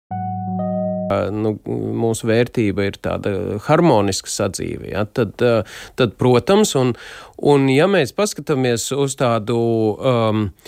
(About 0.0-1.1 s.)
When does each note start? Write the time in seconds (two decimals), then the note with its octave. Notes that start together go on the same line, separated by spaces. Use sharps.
0.11 G#2 F#3 F#5
0.47 F#3
0.59 D#5